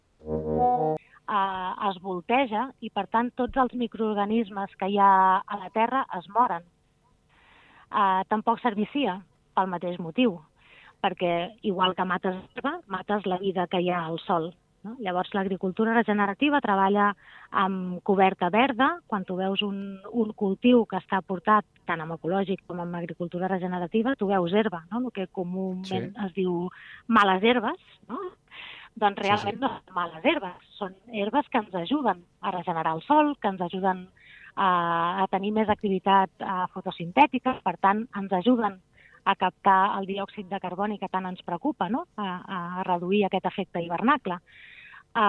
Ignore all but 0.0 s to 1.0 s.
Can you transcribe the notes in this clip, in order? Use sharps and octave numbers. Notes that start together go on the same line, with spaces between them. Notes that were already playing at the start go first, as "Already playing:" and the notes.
D#2
D#2
B3
D#3